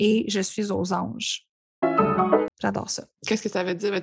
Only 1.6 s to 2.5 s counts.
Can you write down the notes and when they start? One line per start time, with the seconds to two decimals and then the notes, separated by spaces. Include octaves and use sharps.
1.82 E3 C#4 F4 E5
1.97 F#1 D2 G3 A4 D#6 E6
2.17 F#3 G#3 F#5 C#6 D#6
2.32 D#4 G#4 A4 B4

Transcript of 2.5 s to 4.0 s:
J'adore ça. Qu'est-ce que ça veut dire?